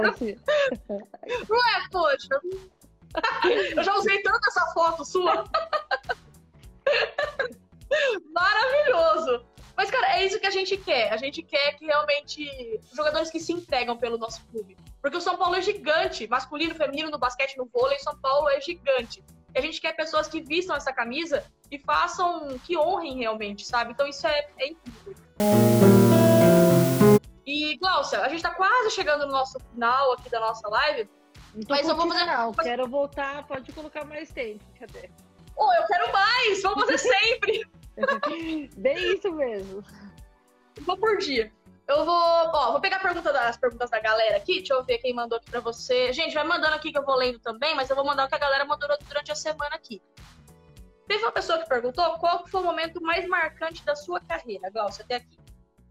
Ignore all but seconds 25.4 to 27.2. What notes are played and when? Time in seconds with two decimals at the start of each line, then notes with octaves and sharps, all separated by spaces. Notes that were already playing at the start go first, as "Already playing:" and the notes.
Already playing: G#3
25.52 A#2
25.81 A#2 G3
26.12 E4
26.41 F3
26.70 C3
27.00 C3 G#3